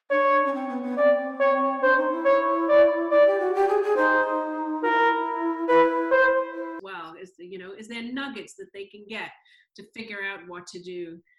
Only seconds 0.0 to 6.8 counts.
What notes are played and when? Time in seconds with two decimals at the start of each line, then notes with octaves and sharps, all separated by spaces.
0.11 D4 C#5
0.46 C#4
0.54 C4
0.69 B3
0.83 B3
0.97 C#4 D5
1.02 C4
1.40 C#5
1.82 D4 C5
1.97 D#4
2.11 E4
2.25 C#5
2.69 D5
3.11 E4 D5
3.26 G4
3.40 F#4
3.55 G4
3.69 G#4
3.83 G#4
3.97 D#4 C5
4.83 F#4 A#4
4.88 E4
5.68 E4 B4
6.12 C5
6.54 E4